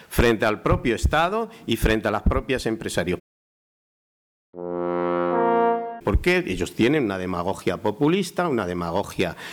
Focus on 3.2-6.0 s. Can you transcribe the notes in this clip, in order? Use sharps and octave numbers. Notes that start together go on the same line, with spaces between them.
F2
A#3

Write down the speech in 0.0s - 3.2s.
frente al propio Estado y frente a las propias empresarios.